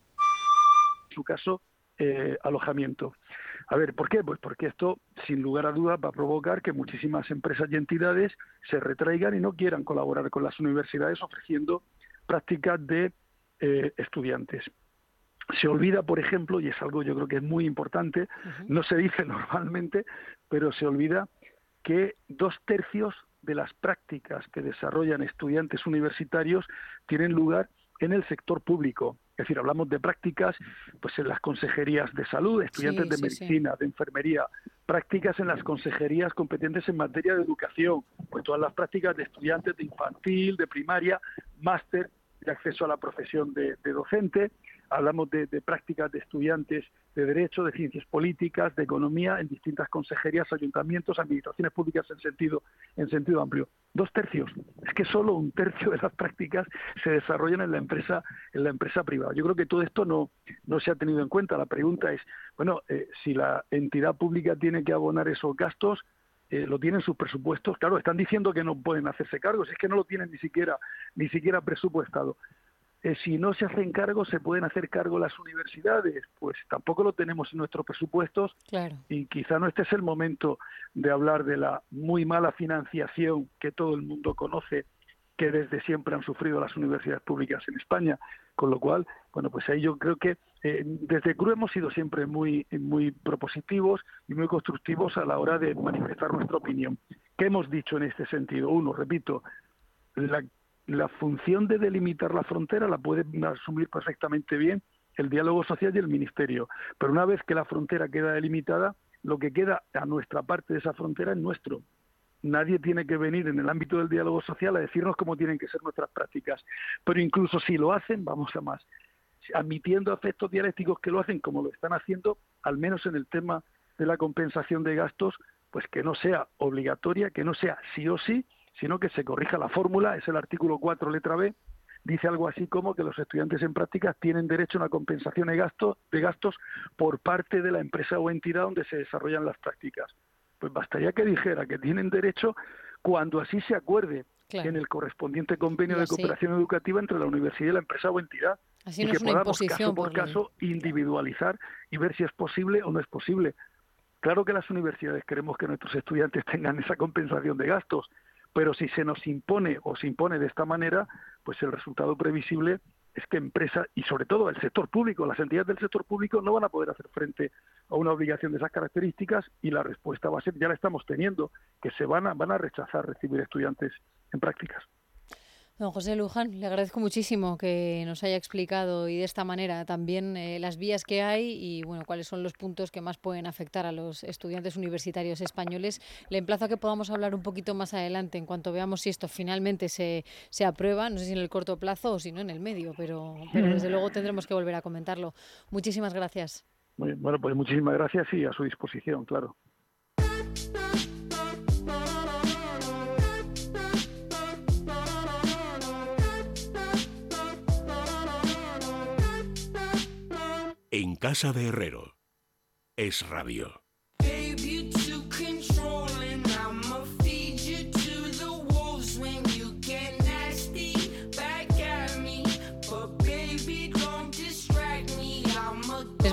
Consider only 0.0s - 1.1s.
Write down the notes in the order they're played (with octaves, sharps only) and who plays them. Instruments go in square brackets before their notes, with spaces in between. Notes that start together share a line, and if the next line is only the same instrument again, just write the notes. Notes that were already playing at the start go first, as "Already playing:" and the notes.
[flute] D6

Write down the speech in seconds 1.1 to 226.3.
su caso eh, alojamiento. A ver, ¿por qué? Pues porque esto, sin lugar a dudas, va a provocar que muchísimas empresas y entidades se retraigan y no quieran colaborar con las universidades ofreciendo prácticas de eh, estudiantes. Se olvida, por ejemplo, y es algo yo creo que es muy importante, no se dice normalmente, pero se olvida que dos tercios de las prácticas que desarrollan estudiantes universitarios tienen lugar en el sector público. Es decir, hablamos de prácticas pues en las consejerías de salud, estudiantes de medicina, de enfermería, prácticas en las consejerías competentes en materia de educación, pues todas las prácticas de estudiantes de infantil, de primaria, máster de acceso a la profesión de docente, hablamos de, prácticas de estudiantes de Derecho, de Ciencias Políticas, de Economía en distintas consejerías, ayuntamientos, administraciones públicas en sentido, en sentido amplio. Dos tercios. Es que solo un tercio de las prácticas se desarrollan en la empresa, en la empresa privada. Yo creo que todo esto no, no se ha tenido en cuenta. La pregunta es, bueno, eh, si la entidad pública tiene que abonar esos gastos, eh, lo tienen sus presupuestos. Claro, están diciendo que no pueden hacerse cargos, es que no lo tienen ni siquiera, ni siquiera presupuestado. Eh, si no se hacen cargo, se pueden hacer cargo las universidades. Pues tampoco lo tenemos en nuestros presupuestos y quizá no este es el momento de hablar de la muy mala financiación que todo el mundo conoce que desde siempre han sufrido las universidades públicas en España, con lo cual, bueno, pues ahí yo creo que eh, desde CRU hemos sido siempre muy, muy propositivos y muy constructivos a la hora de manifestar nuestra opinión. ¿Qué hemos dicho en este sentido? Uno, repito, la la función de delimitar la frontera la puede asumir perfectamente bien el diálogo social y el ministerio. Pero una vez que la frontera queda delimitada, lo que queda a nuestra parte de esa frontera es nuestro. Nadie tiene que venir en el ámbito del diálogo social a decirnos cómo tienen que ser nuestras prácticas. Pero incluso si lo hacen, vamos a más. Admitiendo efectos dialécticos que lo hacen como lo están haciendo, al menos en el tema de la compensación de gastos, pues que no sea obligatoria, que no sea sí o sí, sino que se corrija la fórmula, es el artículo 4, letra B, dice algo así como que los estudiantes en prácticas tienen derecho a una compensación de, gasto, de gastos por parte de la empresa o entidad donde se desarrollan las prácticas. Pues bastaría que dijera que tienen derecho cuando así se acuerde en el correspondiente convenio de cooperación educativa entre la universidad y la empresa o entidad. Así y no que es una podamos caso por caso individualizar y ver si es posible o no es posible. Claro que las universidades queremos que nuestros estudiantes tengan esa compensación de gastos, pero si se nos impone o se impone de esta manera, pues el resultado previsible es que empresas y sobre todo el sector público, las entidades del sector público no van a poder hacer frente a una obligación de esas características y la respuesta va a ser, ya la estamos teniendo, que se van a, van a rechazar recibir estudiantes en prácticas. Don José Luján, le agradezco muchísimo que nos haya explicado y de esta manera también eh, las vías que hay y bueno cuáles son los puntos que más pueden afectar a los estudiantes universitarios españoles. Le emplazo a que podamos hablar un poquito más adelante en cuanto veamos si esto finalmente se, se aprueba, no sé si en el corto plazo o si no en el medio, pero, pero desde luego tendremos que volver a comentarlo. Muchísimas gracias. bueno, pues muchísimas gracias y a su disposición, claro. Casa de Herrero. Es rabio. Les